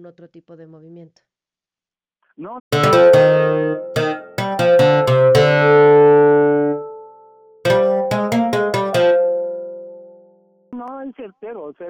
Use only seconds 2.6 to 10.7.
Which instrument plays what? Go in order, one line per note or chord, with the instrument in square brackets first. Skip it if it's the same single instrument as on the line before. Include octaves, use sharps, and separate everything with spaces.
[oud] D3
G3
F3
D#3
D#3
G3
F3
D3
C3
D3
F3
G3
G#3
A#3
G#3
G3
F3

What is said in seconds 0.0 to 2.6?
otro tipo de movimiento. No,